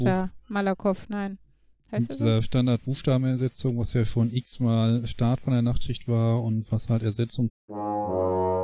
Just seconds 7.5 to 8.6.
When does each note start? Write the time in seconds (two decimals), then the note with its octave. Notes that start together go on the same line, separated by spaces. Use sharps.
7.71 G#2
8.05 F#2